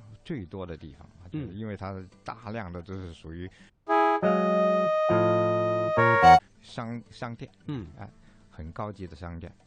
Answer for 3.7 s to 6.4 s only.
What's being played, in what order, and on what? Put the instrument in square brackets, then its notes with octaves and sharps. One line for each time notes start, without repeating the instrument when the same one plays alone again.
[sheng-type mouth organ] E4 G#4
[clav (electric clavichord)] F#3 G#3 F5 [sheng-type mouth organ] D#5
[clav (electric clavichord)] A2 F3 F5
[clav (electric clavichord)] A#2 [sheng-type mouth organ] A#4 C#5
[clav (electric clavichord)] E2 C5 A#5 [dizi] F#5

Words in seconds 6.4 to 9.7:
商商店，嗯。哎，很高级的商店。